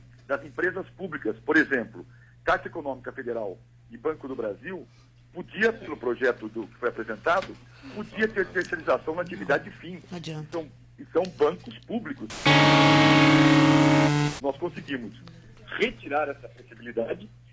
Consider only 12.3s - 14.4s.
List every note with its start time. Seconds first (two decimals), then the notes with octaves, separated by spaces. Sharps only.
12.47 D3 C#4 D#4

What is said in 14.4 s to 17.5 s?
Nós conseguimos retirar essa possibilidade